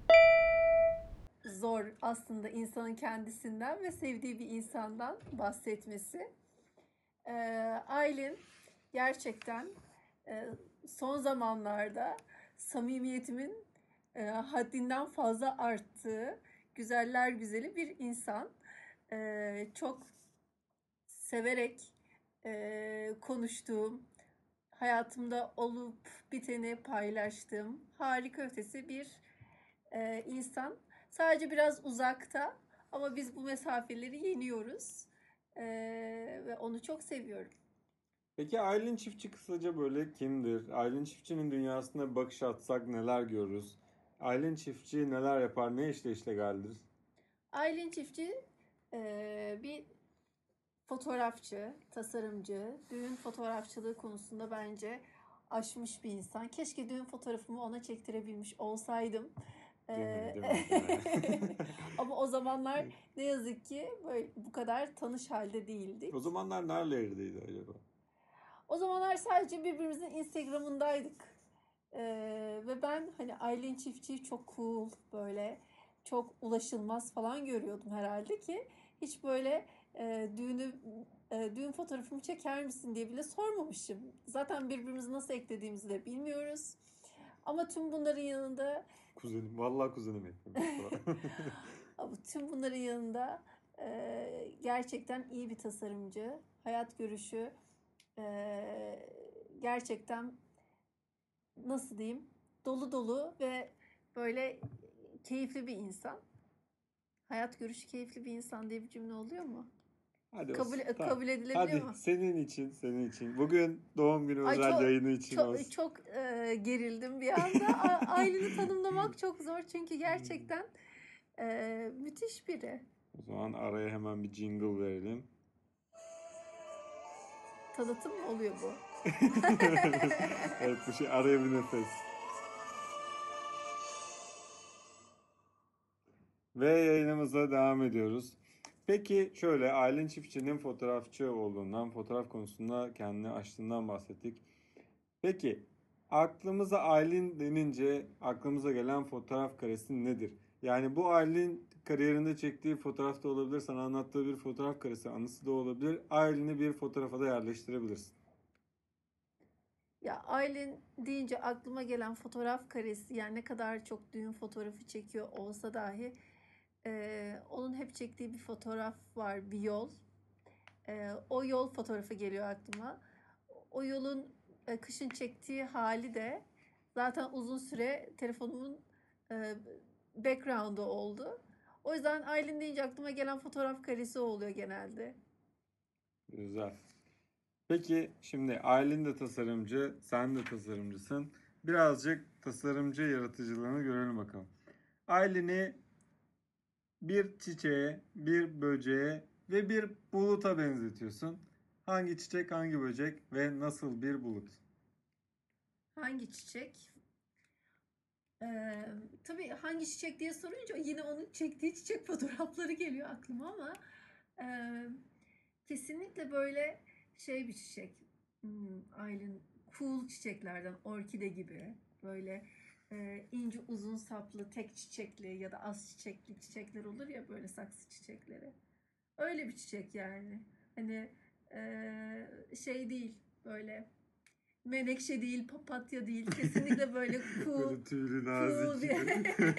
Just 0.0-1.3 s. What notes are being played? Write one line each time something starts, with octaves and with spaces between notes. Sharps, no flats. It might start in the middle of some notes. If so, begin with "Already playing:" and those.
E5 D7